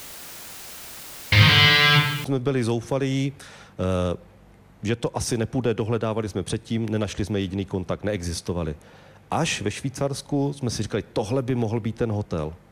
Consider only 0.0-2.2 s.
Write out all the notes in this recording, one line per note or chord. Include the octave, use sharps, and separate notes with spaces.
G#2
D#3
D3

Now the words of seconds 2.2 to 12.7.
jsme byli zoufalí, eh, že to asi nepůjde, dohledávali jsme předtím, nenašli jsme jediný kontakt, neexistovali. Až ve Švýcarsku jsme si říkali, tohle by mohl být ten hotel